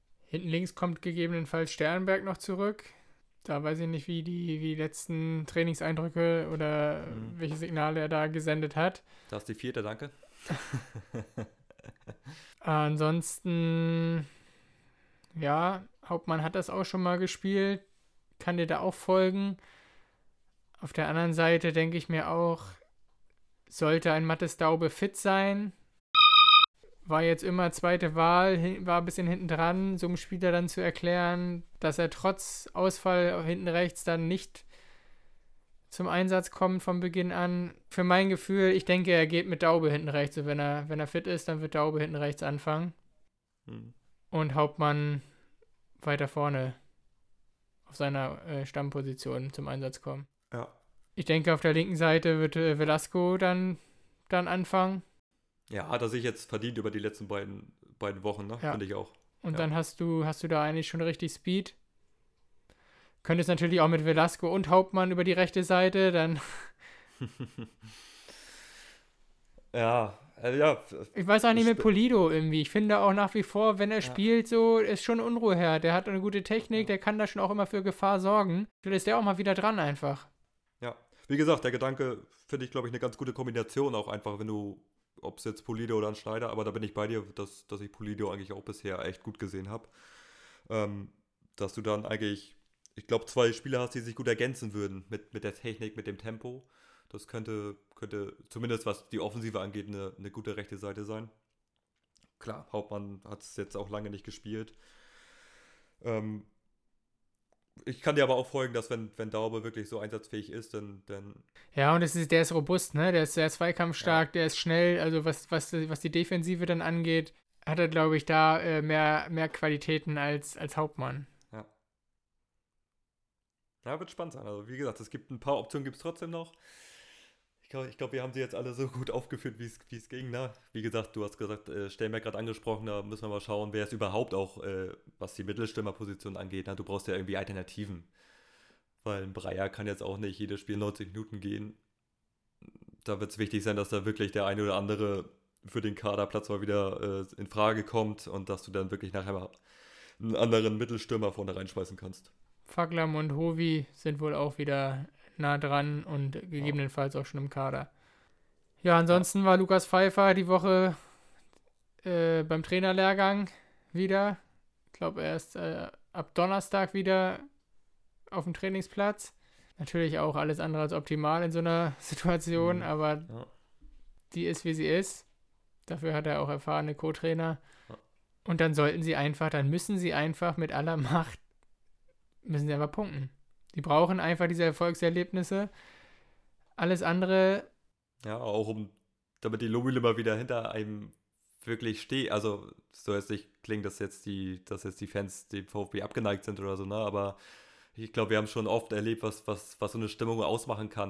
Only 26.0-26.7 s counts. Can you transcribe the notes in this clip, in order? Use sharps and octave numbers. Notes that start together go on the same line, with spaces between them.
D#6